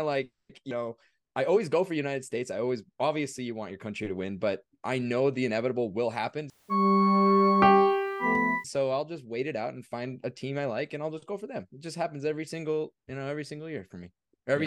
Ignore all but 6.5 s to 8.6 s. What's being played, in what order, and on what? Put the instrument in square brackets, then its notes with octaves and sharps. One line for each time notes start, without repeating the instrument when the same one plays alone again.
[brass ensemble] G3 [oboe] C#6
[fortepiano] G4
[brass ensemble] F3 A3 B3 [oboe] B5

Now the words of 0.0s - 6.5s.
of like you know I always go for United States. I always obviously you want your country to win, but I know the inevitable will happen,